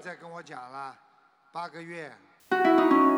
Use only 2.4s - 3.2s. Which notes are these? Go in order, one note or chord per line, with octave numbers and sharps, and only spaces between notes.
F#4
E4
D#4
C#4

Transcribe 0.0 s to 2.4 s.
再跟我讲了，八个月